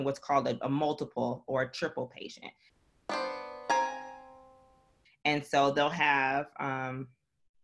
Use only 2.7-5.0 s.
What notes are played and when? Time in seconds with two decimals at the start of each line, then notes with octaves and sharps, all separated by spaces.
3.09 B3 D4 C5
3.70 C4 G#5 A#5